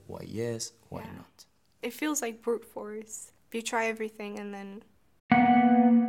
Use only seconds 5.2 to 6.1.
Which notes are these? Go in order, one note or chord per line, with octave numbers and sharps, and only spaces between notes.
A#3 B3 F#5